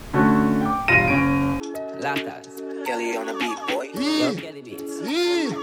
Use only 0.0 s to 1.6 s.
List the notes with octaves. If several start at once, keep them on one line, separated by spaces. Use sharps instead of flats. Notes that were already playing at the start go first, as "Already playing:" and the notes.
D3 A3 C#4 F#4
G5 D6
E1 G2 F4 A#6 D#7
F#1 C#4 D7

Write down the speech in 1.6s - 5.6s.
Latas. Kelly on the beat, boy. Yo, Kelly Beats. Yee.